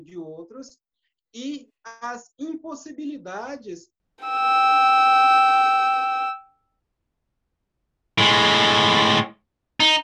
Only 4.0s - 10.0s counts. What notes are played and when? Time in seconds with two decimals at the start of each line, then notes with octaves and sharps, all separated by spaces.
4.25 G5 E6
8.18 A2 G#3
9.80 D#4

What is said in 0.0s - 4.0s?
de outros, e as impossibilidades